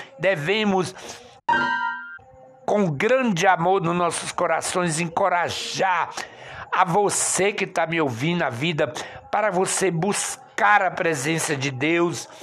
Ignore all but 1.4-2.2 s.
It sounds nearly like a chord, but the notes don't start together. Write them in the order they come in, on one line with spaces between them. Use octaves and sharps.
A#5 G6 F6 B5